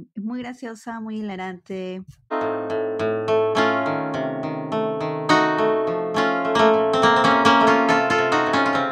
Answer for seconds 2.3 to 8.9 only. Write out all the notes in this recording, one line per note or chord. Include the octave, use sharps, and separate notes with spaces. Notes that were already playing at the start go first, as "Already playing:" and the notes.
Already playing: A3 C4 D#4 F4
A2
A2
A2
A3
A3 C#4 F4
D#3
C3
D#3
A3
D#3
A3 D#4 F#4
A3
F3
A3 C#4 F4
A3
A3 A#3
A#2
C4
C3 A#3
C4
A#3 C#4
C3
A#3 C#4
A3
C#4 F4
C3 F4 A4
F4 A4
C3
D#4 F#4
C3
C#4 F4
F4
C#3 C4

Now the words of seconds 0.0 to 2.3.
es muy graciosa, muy hilarante.